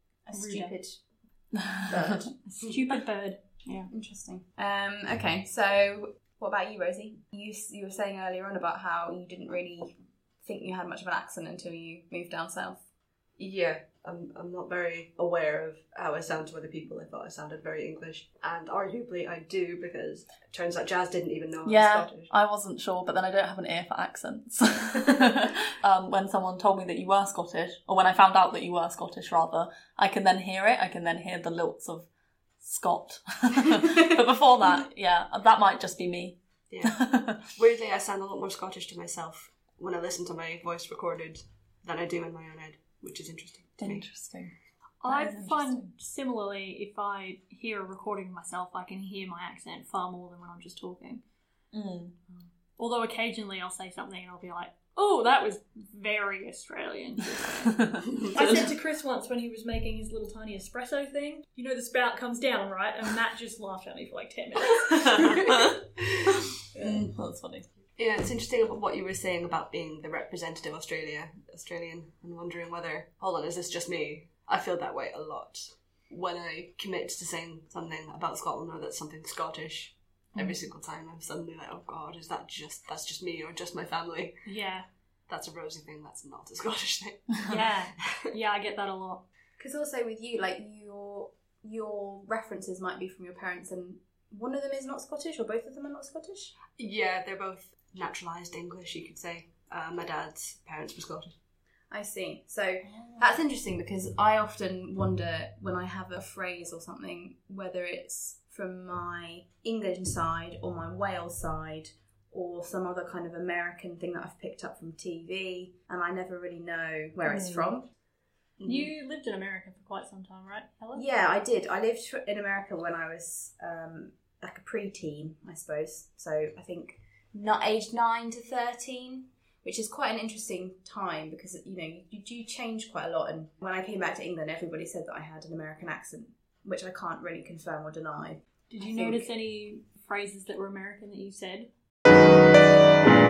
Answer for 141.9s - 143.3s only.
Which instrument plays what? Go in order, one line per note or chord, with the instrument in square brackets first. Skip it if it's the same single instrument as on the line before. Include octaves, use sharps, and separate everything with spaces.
[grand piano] F#2 D#3 G#3 D#4 F#4 [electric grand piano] B4
[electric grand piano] D5
[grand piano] A#2 G#3 D4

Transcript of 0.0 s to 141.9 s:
A Rude. stupid bird. a stupid bird. Yeah. Interesting. Um, okay, so what about you, Rosie? You you were saying earlier on about how you didn't really think you had much of an accent until you moved down south. Yeah, I'm, I'm not very aware of how I sound to other people. I thought I sounded very English, and arguably I do because it turns out Jazz didn't even know I was Yeah, Scottish. I wasn't sure, but then I don't have an ear for accents. um, when someone told me that you were Scottish, or when I found out that you were Scottish, rather, I can then hear it. I can then hear the lilts of Scott. but before that, yeah, that might just be me. Yeah. Weirdly, I sound a lot more Scottish to myself when I listen to my voice recorded than I do in my own head, which is interesting Interesting. I find similarly, if I hear a recording of myself, I can hear my accent far more than when I'm just talking. Mm. Although occasionally I'll say something and I'll be like, oh, that was very Australian. I said to Chris once when he was making his little tiny espresso thing, you know the spout comes down, right? And Matt just laughed at me for like 10 minutes. Mm, that's funny. Yeah, it's interesting about what you were saying about being the representative Australia Australian and wondering whether hold on, is this just me? I feel that way a lot. When I commit to saying something about Scotland or that's something Scottish, mm. every single time I'm suddenly like, Oh god, is that just that's just me or just my family? Yeah. That's a Rosie thing, that's not a Scottish thing. Yeah. Yeah, I get that a lot. Because also with you, like your your references might be from your parents, and one of them is not Scottish, or both of them are not Scottish. Yeah, they're both naturalised English, you could say. Uh, my dad's parents were Scottish. I see. So that's interesting because I often wonder when I have a phrase or something whether it's from my English side or my Wales side or some other kind of American thing that I've picked up from TV, and I never really know where it's Mm. from. You lived in America for quite some time, right, Helen? Yeah, I did. I lived in America when I was um, like a preteen, I suppose. So I think not aged nine to thirteen, which is quite an interesting time because you know you do change quite a lot. And when I came back to England, everybody said that I had an American accent, which I can't really confirm or deny. Did I you think- notice any phrases that were American that you said?